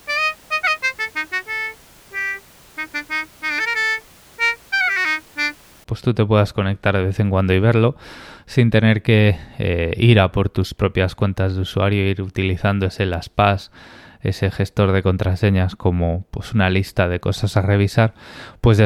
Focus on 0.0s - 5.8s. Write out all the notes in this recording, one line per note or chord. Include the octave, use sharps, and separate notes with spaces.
D5
D#5
D#5
F#5
D#5
C5
A4
D#4
F#4
A4
G4
D#4
D4
D#4
D#4
D4
A4
A#4
A4
A#4
G5
F#5
G4
F#4
D#4
D4